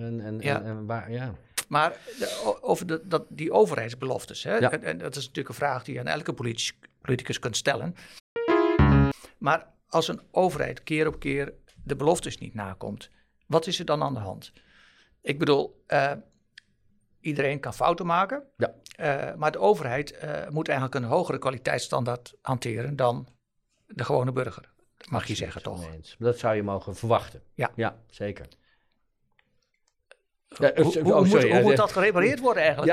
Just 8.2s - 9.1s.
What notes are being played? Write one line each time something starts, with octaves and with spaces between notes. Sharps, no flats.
A#4
E4 F4 G#4
C#2 G2
C#3